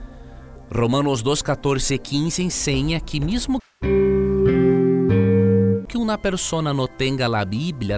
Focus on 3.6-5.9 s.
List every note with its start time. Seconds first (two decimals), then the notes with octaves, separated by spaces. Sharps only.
3.82 C#2 C#3 G3 G4
4.46 C3 F3 C4
5.09 G#2 G3 C#4 A#4